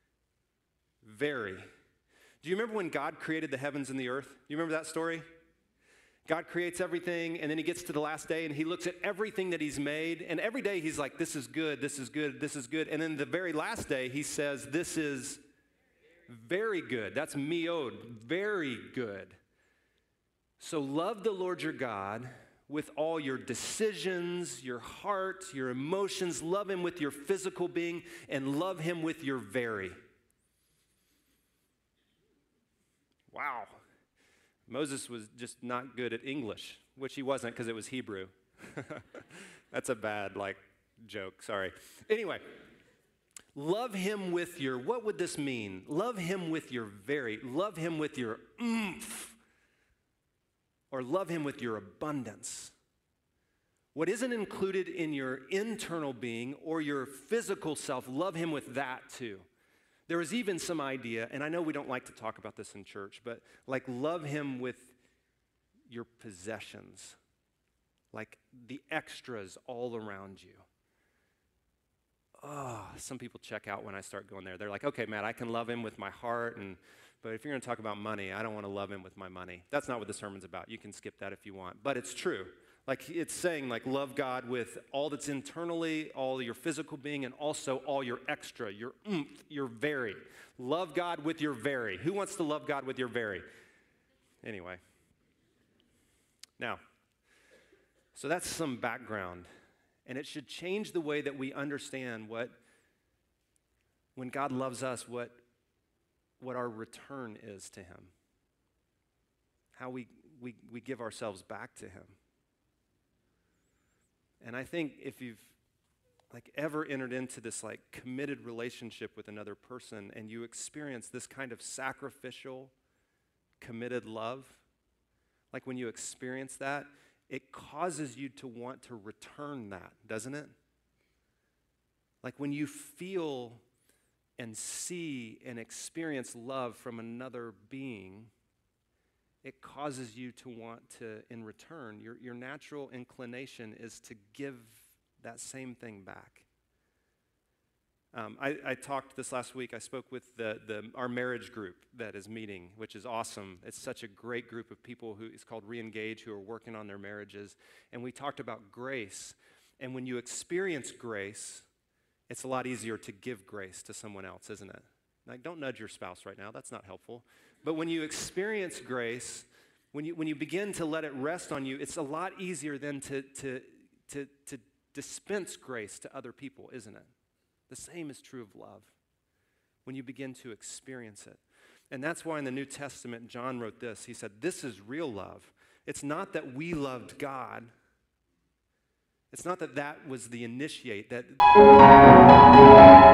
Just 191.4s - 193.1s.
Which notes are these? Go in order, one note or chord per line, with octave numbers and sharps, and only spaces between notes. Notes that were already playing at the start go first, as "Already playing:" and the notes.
Already playing: G#5 B5
G#3 C#4
B5
C#2 A#5 C#6
B2 F#3 B3
E2 G#5 B5
C#3 G#3 G#5 B5
E5 G#5
F#2 E5 G#5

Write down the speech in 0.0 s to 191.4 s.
Very. Do you remember when God created the heavens and the earth? Do you remember that story? God creates everything, and then he gets to the last day and he looks at everything that he's made. And every day he's like, This is good, this is good, this is good. And then the very last day he says, This is very good. That's meod, very good. So love the Lord your God with all your decisions, your heart, your emotions. Love Him with your physical being, and love Him with your very. Wow. Moses was just not good at English, which he wasn't because it was Hebrew. That's a bad, like, joke. Sorry. Anyway, love him with your, what would this mean? Love him with your very, love him with your oomph or love Him with your abundance. What isn't included in your internal being or your physical self, love Him with that too. There is even some idea, and I know we don't like to talk about this in church, but like love Him with your possessions, like the extras all around you. Oh, some people check out when I start going there. They're like, okay, Matt, I can love him with my heart and but if you're going to talk about money, I don't want to love him with my money. That's not what the sermon's about. You can skip that if you want. But it's true. Like it's saying, like, love God with all that's internally, all your physical being, and also all your extra, your oomph, your very. Love God with your very. Who wants to love God with your very? Anyway. Now, so that's some background. And it should change the way that we understand what, when God loves us, what what our return is to Him, how we, we, we give ourselves back to Him. And I think if you've like ever entered into this like committed relationship with another person and you experience this kind of sacrificial committed love, like when you experience that, it causes you to want to return that, doesn't it? Like when you feel and see and experience love from another being, it causes you to want to, in return, your, your natural inclination is to give that same thing back. Um, I, I, talked this last week. I spoke with the, the, our marriage group that is meeting, which is awesome. It's such a great group of people who is called Reengage, who are working on their marriages. And we talked about grace. And when you experience grace, it's a lot easier to give grace to someone else, isn't it? Like, don't nudge your spouse right now. That's not helpful. But when you experience grace, when you, when you begin to let it rest on you, it's a lot easier then to, to, to, to dispense grace to other people, isn't it? The same is true of love when you begin to experience it. And that's why in the New Testament, John wrote this. He said, This is real love. It's not that we loved God. It's not that that was the initiate, that